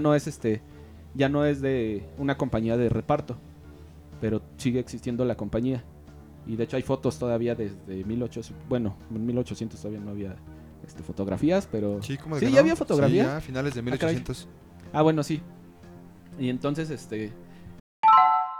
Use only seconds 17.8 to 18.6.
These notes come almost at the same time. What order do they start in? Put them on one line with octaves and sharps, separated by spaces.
A5 E6 C6 F#5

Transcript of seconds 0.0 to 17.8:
no es este, ya no es de una compañía de reparto, pero sigue existiendo la compañía. Y de hecho hay fotos todavía desde 1800, bueno, en 1800 todavía no había este, fotografías, pero Sí, ¿cómo de Sí, que ya no? había fotografía. Sí, ya, a finales de Ah, caray. 1800. Ah, bueno, sí. Y entonces, este.